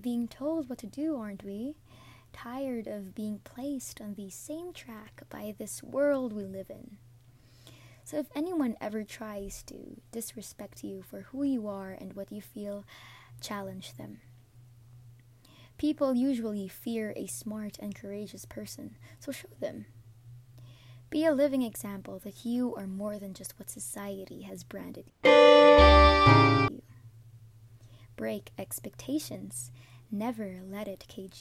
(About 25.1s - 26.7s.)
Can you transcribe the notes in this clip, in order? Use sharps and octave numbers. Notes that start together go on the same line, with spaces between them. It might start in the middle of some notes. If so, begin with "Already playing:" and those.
D4 B4 C5
C#2 G4
A2 C#3 D#4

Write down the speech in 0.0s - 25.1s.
being told what to do, aren't we? Tired of being placed on the same track by this world we live in. So if anyone ever tries to disrespect you for who you are and what you feel, challenge them. People usually fear a smart and courageous person, so show them. Be a living example that you are more than just what society has branded